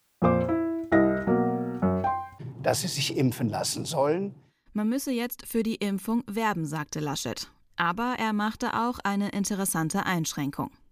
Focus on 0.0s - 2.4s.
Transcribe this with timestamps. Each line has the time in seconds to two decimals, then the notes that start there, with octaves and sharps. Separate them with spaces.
0.22 F2 A#2 C5 D6
0.49 E4
0.92 C2 E4 D#5 A#6
1.27 B2 F#3 A#3
1.82 F#2
2.04 G5 C6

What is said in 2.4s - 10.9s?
dass sie sich impfen lassen sollen. Man müsse jetzt für die Impfung werben, sagte Laschet. Aber er machte auch eine interessante Einschränkung.